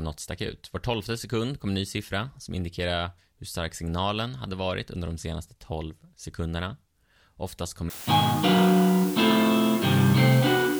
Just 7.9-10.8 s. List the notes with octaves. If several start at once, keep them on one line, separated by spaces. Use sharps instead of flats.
G#2 B2 D#3 B4 G#5
F#3 D4 F#4 A#4 B4 F5
A3 C4 E4 F4 A4
G2 C3 D#3 G3
C3 A3 C4
B3 D4 D#4 F#4